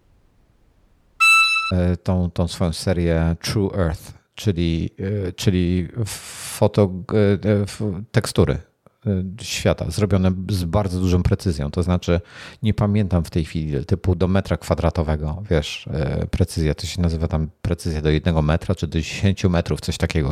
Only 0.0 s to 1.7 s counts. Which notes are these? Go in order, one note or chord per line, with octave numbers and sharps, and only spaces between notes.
E6